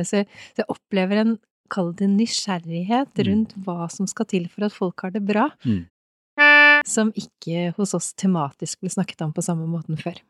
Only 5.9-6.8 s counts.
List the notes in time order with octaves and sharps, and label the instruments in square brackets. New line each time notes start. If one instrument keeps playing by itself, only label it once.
[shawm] D4